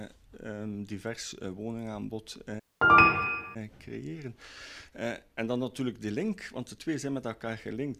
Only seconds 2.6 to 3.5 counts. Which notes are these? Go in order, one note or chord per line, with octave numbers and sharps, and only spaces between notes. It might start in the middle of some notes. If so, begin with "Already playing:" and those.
F6
D6
D#7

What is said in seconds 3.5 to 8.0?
creëren. en dan natuurlijk de link, want de twee zijn met elkaar gelinkt.